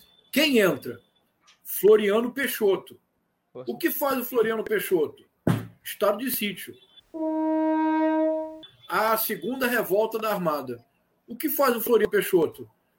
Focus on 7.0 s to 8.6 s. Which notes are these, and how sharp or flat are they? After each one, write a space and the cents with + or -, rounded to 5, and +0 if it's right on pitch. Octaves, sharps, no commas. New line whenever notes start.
D#4 +20